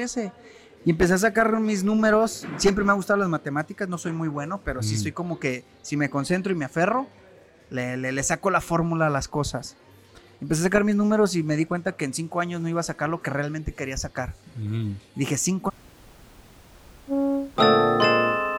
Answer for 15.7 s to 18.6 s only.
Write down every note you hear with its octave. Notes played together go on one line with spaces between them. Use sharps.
C#4
A#2 D3 A3 C4 D#6 E6 A6
G#3 C5 C6 A6 E7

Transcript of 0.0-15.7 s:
ese. Y empecé a sacar mis números. Siempre me ha gustado las matemáticas, no soy muy bueno, pero sí soy como que si me concentro y me aferro, le, le saco la fórmula a las cosas. Empecé a sacar mis números y me di cuenta que en cinco años no iba a sacar lo que realmente quería sacar. Dije, cinco